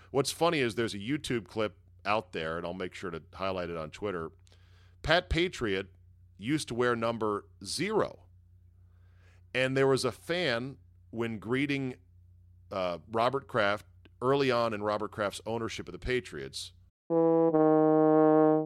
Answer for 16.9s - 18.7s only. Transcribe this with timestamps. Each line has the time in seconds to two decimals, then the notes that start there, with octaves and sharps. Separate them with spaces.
17.11 E3
17.51 D#3